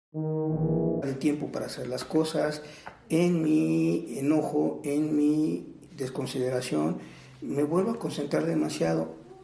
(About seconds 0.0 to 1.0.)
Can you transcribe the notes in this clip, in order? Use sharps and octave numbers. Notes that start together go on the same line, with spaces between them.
D#3
A#1 E3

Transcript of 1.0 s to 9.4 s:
de tiempo para hacer las cosas, en mi enojo, en mi desconsideración. Me vuelvo a concentrar demasiado.